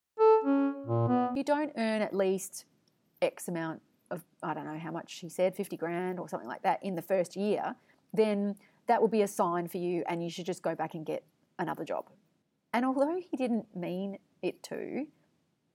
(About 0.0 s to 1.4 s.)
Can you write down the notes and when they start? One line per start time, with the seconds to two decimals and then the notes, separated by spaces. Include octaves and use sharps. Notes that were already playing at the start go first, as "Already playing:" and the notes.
0.19 A4
0.44 C#4
0.86 A#2
1.07 B3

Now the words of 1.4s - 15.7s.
you don't earn at least X amount of, I don't know how much she said, 50 grand or something like that in the first year, then that will be a sign for you and you should just go back and get another job. And although he didn't mean it to,